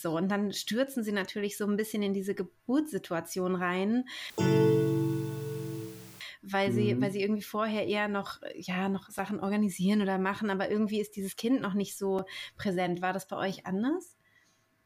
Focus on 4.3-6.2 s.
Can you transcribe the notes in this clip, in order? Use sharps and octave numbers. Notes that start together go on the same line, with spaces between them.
A#2 C#3 F#3 E4 A4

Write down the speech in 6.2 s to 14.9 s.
weil sie, mhm. weil sie irgendwie vorher eher noch ja noch Sachen organisieren oder machen, aber irgendwie ist dieses Kind noch nicht so präsent. War das bei euch anders?